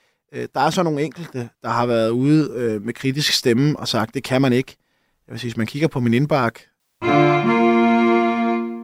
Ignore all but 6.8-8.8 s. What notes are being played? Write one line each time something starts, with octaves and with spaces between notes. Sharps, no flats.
D3 F4
A#3 F4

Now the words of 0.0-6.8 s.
Øh, der er så nogle enkelte, der har været ude øh, med kritisk stemme og sagt, det kan man ikke. Jeg vil sige, hvis man kigger på min indbark,